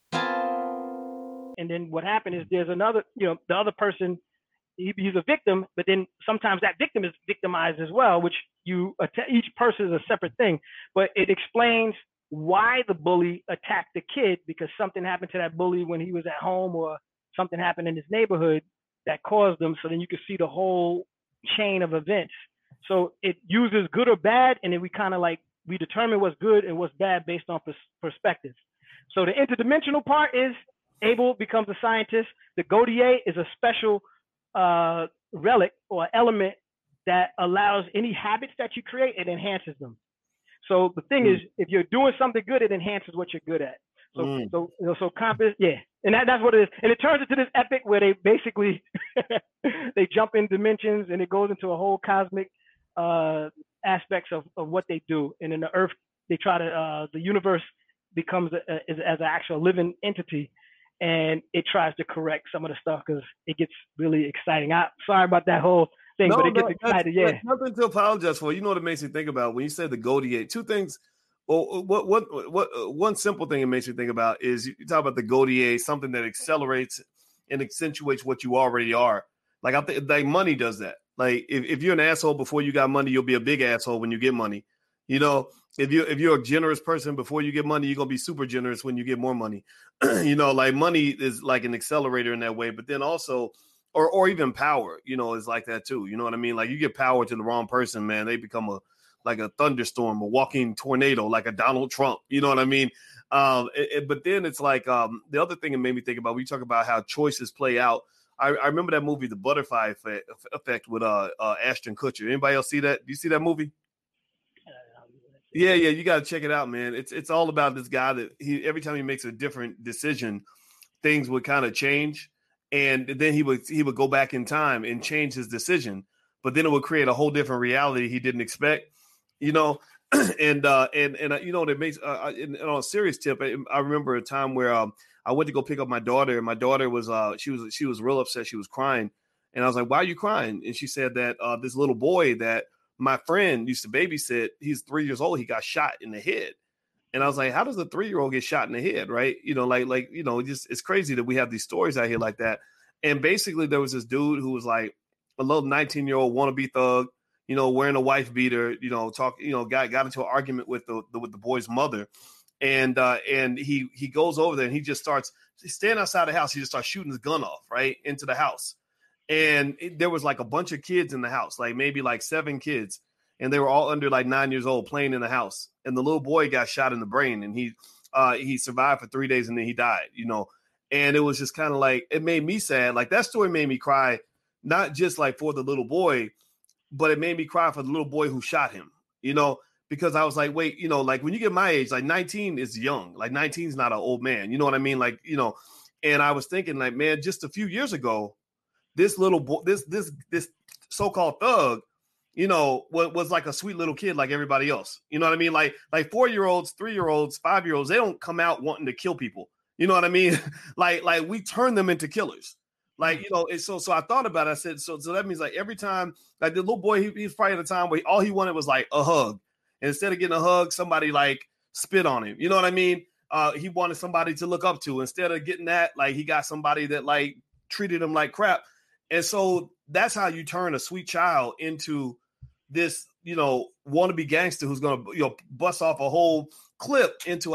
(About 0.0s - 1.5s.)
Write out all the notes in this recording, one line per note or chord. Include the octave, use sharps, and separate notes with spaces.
B3 C4 F4 A#4 G#5 A5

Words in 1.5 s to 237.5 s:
And then what happened is there's another, you know, the other person, he, he's a victim, but then sometimes that victim is victimized as well, which you each person is a separate thing. But it explains why the bully attacked the kid because something happened to that bully when he was at home or something happened in his neighborhood that caused them. So then you can see the whole chain of events. So it uses good or bad, and then we kind of like we determine what's good and what's bad based on pers- perspective. So the interdimensional part is Abel becomes a scientist. The GoDA is a special uh, relic or element that allows any habits that you create, it enhances them. So the thing mm. is, if you're doing something good, it enhances what you're good at. So mm. so you know, so compass, yeah, and that, that's what it is. And it turns into this epic where they basically they jump in dimensions and it goes into a whole cosmic uh, aspects of, of what they do. And in the Earth, they try to uh, the universe becomes a, a, as, as an actual living entity, and it tries to correct some of the stuff because it gets really exciting. I sorry about that whole thing, no, but it gets no, excited. Yeah, nothing to apologize for. You know what it makes me think about when you said the GoDA. Two things. Well, uh, what what what uh, one simple thing it makes me think about is you talk about the GoDA, something that accelerates and accentuates what you already are. Like I think like money does that. Like if, if you're an asshole before you got money, you'll be a big asshole when you get money. You know, if you if you're a generous person before you get money, you're gonna be super generous when you get more money. you know, like money is like an accelerator in that way, but then also or or even power, you know, is like that too. You know what I mean? Like you get power to the wrong person, man, they become a like a thunderstorm, a walking tornado, like a Donald Trump. You know what I mean? Um, it, it, but then it's like um, the other thing it made me think about. We talk about how choices play out. I, I remember that movie, The Butterfly Effect, effect with uh, uh, Ashton Kutcher. Anybody else see that? Do you see that movie? Yeah, yeah, you got to check it out, man. It's it's all about this guy that he every time he makes a different decision, things would kind of change and then he would he would go back in time and change his decision but then it would create a whole different reality he didn't expect you know? And uh and and uh, you know it makes uh, and, and on a serious tip I, I, remember a time where um i went to go pick up my daughter and my daughter was uh she was she was real upset she was crying. And i was like why are you crying? And she said that uh this little boy that my friend used to babysit he's three years old he got shot in the head and I was like, how does a three year old get shot in the head? Right. You know, like, like, you know, just it's crazy that we have these stories out here like that. And basically, there was this dude who was like a little 19 year old wannabe thug, you know, wearing a wife beater, you know, talk, you know, got, got into an argument with the, the with the boy's mother. And, uh, and he, he goes over there and he just starts standing outside the house. He just starts shooting his gun off right into the house. And it, there was like a bunch of kids in the house, like maybe like seven kids and they were all under like nine years old playing in the house. And the little boy got shot in the brain, and he uh, he survived for three days, and then he died. You know, and it was just kind of like it made me sad. Like that story made me cry, not just like for the little boy, but it made me cry for the little boy who shot him. You know, because I was like, wait, you know, like when you get my age, like 19 is young. Like 19 is not an old man. You know what I mean? Like, you know, and I was thinking, like, man, just a few years ago, this little boy, this this this so-called thug you know, was, was like a sweet little kid like everybody else. You know what I mean? Like like four year olds, three year olds, five year olds, they don't come out wanting to kill people. You know what I mean? like like we turn them into killers. Like you know, and so so I thought about it. I said so so that means like every time like the little boy he, he's probably at a time where all he wanted was like a hug. And instead of getting a hug, somebody like spit on him. You know what I mean? Uh, he wanted somebody to look up to. Instead of getting that, like he got somebody that like treated him like crap. And so that's how you turn a sweet child into this, you know, wannabe gangster who's gonna you know bust off a whole clip into